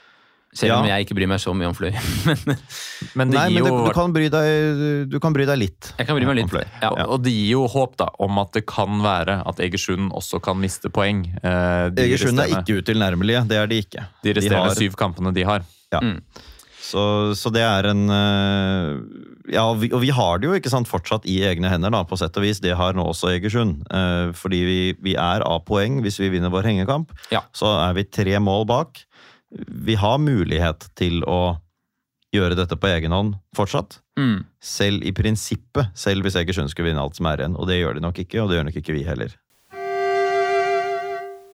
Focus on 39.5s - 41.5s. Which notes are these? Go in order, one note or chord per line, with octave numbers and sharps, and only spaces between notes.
G4 F5